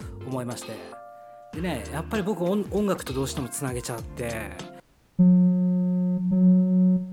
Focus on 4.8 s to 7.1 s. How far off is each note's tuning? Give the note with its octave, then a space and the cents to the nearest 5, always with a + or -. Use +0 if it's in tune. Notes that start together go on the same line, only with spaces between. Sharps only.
F#3 -40
F#3 -10